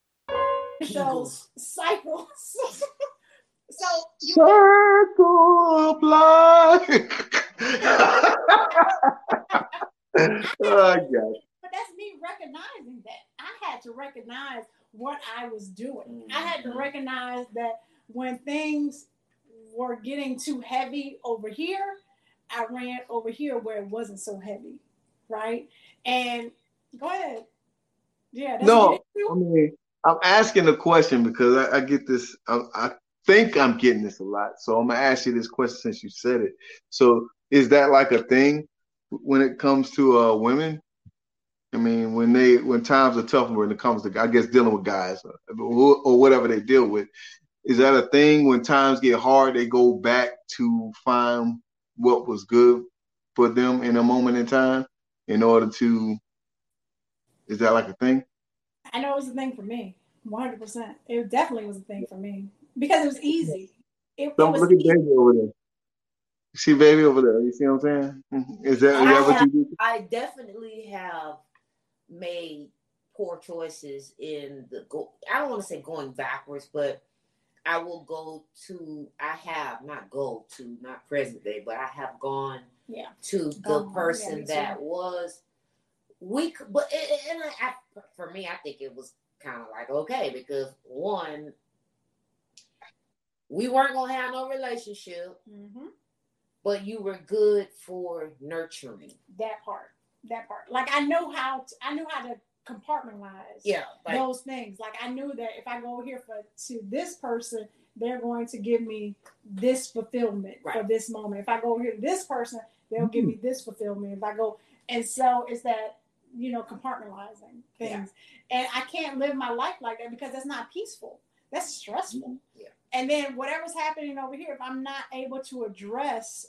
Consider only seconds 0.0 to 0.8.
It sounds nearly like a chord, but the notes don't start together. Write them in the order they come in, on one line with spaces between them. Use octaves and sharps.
C#5 B4 C6